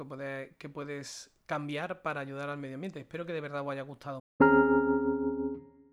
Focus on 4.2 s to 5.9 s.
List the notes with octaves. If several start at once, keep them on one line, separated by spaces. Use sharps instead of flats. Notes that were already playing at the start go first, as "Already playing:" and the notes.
D#2 C4 C#4 G#4 A#5 F6